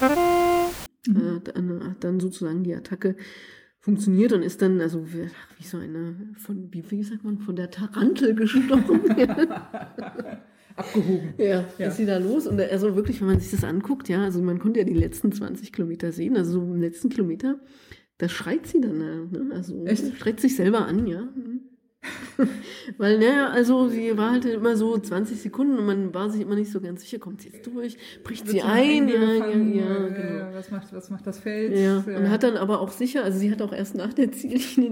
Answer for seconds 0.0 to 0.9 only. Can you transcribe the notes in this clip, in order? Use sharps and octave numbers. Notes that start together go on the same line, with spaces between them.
C4
D4
F4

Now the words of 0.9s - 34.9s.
Mhm. äh, dann sozusagen die Attacke funktioniert und ist dann, also wie, wie so eine, von, wie, wie sagt man, von der Tarantel gestorben. Abgehoben. Ja, Ja. ist sie da los? Und also wirklich, wenn man sich das anguckt, ja, also man konnte ja die letzten 20 Kilometer sehen, also so im letzten Kilometer, da schreit sie dann, äh, ne? also Echt? schreit sich selber an, ja. Mhm. Weil, naja, also sie war halt immer so 20 Sekunden und man war sich immer nicht so ganz sicher, kommt sie jetzt durch, bricht sie Wird nach ein, ja, ja, gefangen, ja, äh, genau. Was macht, was macht das Feld? Ja, und hat dann aber auch sicher, also sie hat auch erst nach der Ziellinie